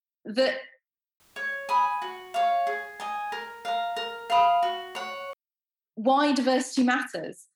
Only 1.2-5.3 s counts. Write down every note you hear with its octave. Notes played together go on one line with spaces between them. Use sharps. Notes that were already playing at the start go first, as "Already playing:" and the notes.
C#5
G#5 B5 D#6
F#4
C#5 F5
G#4
D#5 G#5
A#4
F5 A#5
A#4
F5 B5 D#6
F#4
C#5 F#5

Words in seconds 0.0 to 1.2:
that